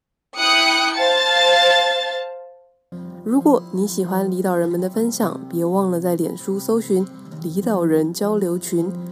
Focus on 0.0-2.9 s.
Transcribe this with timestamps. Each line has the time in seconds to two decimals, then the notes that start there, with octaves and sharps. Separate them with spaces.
0.38 E4 G5 D#6 F#6 C#7
0.97 C5 F5 A5 A6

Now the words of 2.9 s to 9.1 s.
如果你喜欢离岛人们的分享，别忘了在脸书搜寻离岛人交流群，